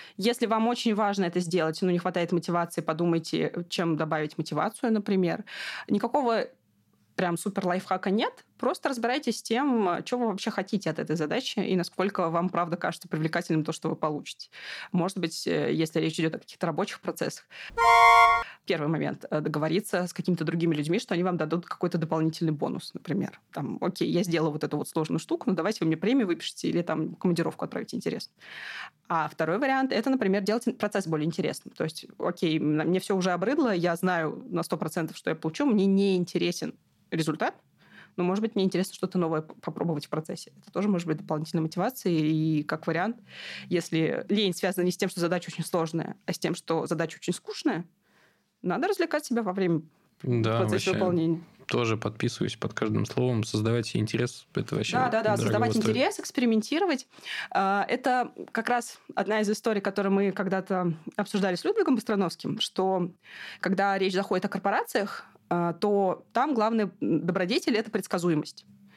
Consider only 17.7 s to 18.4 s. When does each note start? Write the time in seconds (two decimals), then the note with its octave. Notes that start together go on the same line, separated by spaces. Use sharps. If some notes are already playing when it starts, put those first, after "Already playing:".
17.78 A#4
17.81 C6
17.84 F5
17.87 C#6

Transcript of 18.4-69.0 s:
первый момент э,– договориться с какими-то другими людьми, что они вам дадут какой-то дополнительный бонус, например. Там, окей, я сделала вот эту вот сложную штуку, но давайте вы мне премию выпишите или там командировку отправите, интересно. А второй вариант– это, например, делать процесс более интересным. То есть, окей, мне все уже обрыдло, я знаю на 100%, что я получу, мне не интересен результат, но, может быть, мне интересно что-то новое попробовать в процессе. Это тоже может быть дополнительной мотивацией. И как вариант, если лень связана не с тем, что задача очень сложная, а с тем, что задача очень скучная, надо развлекать себя во время да, процесса выполнения. Тоже подписываюсь под каждым словом. Создавать интерес– это вообще Да, да, да. Создавать стоит. интерес, экспериментировать. А, это как раз одна из историй, которую мы когда-то обсуждали с Людвигом Быстроновским, что когда речь заходит о корпорациях, то там главный добродетель– это предсказуемость.